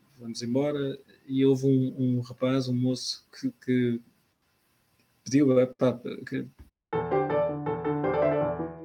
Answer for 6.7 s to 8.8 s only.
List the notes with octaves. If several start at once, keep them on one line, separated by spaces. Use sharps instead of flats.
E2 A4
D3 G4 C5
E2 A4 D5
D3
E2 A4
D3 A4
E2 G4 C5
A4 D5
D3 C5 E5
A4 D5
E2
E3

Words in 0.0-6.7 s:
vamos embora, e houve um, um rapaz, um moço, que, que pediu, pá, que